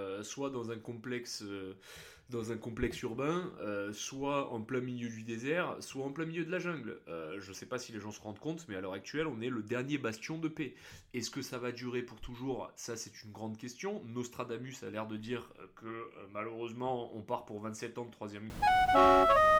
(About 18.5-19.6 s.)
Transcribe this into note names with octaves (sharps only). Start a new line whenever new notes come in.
G#5
F#5
F#5
C#4 F#4 E5
C#5
D#5